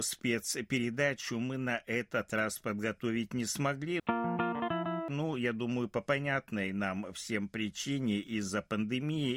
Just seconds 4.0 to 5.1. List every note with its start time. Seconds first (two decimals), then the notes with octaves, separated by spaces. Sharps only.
4.09 A#3 F4
4.24 F3
4.39 A#3 F4
4.55 D3
4.62 F4
4.70 F3 E4
4.86 E4